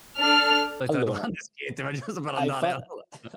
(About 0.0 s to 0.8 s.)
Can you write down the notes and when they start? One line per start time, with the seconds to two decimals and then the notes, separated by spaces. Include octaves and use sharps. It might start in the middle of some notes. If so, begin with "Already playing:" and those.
0.19 D4 A4 F6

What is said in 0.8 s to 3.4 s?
le allora, domande schiette, ma giusto per andare. Hai, fa-